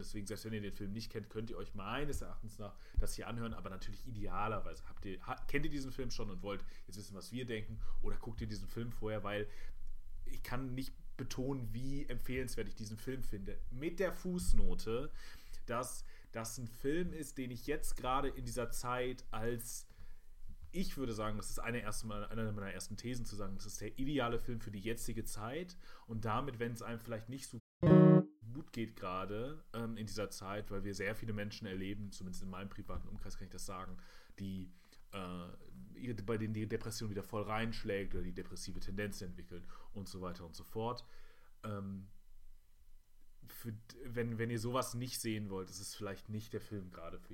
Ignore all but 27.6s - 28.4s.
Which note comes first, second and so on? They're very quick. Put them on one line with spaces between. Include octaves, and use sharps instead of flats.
F3 D#3 F#3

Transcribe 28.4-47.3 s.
gut geht gerade ähm, in dieser Zeit, weil wir sehr viele Menschen erleben, zumindest in meinem privaten Umkreis kann ich das sagen, die äh, bei denen die Depression wieder voll reinschlägt oder die depressive Tendenzen entwickeln und so weiter und so fort. Ähm, für, wenn, wenn ihr sowas nicht sehen wollt, ist es vielleicht nicht der Film gerade für